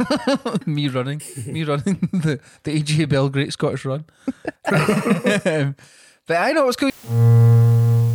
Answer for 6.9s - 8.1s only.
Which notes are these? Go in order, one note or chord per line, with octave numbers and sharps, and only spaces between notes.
A#2